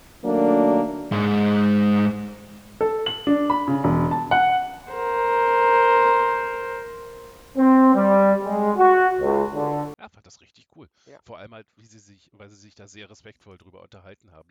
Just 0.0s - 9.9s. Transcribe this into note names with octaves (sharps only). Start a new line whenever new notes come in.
D#3 F#3 A3 A#3 D4
G#2 G#3
A4
F#7
D4
B5
C#3
E1
A5
F#5
A#4 C5
C4
G3
G#3
F#4
C#2
D3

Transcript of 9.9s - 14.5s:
ja, fand das richtig cool. Ja. Vor allem halt, wie sie sich, weil sie sich da sehr respektvoll drüber unterhalten haben,